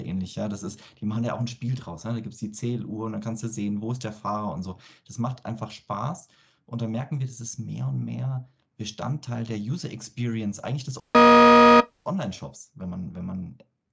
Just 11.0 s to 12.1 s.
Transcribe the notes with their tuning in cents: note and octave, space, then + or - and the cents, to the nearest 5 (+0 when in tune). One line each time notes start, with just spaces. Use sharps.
A#3 +35 D#5 +0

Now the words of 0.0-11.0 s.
ähnlich, ja, das ist, die machen ja auch ein Spiel draus, ne? da gibt es die Zähluhr und dann kannst du sehen, wo ist der Fahrer und so. Das macht einfach Spaß und da merken wir, das ist mehr und mehr Bestandteil der User Experience eigentlich des